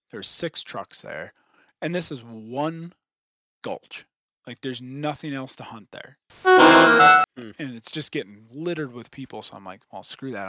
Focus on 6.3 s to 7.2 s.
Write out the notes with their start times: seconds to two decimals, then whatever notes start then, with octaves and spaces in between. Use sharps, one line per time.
6.46 F#4
6.58 D#3 E3 C4
6.85 A#3
6.99 F#5 E6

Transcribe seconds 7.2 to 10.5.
Hmm. And it's just getting littered with people. So I'm like, well, screw that.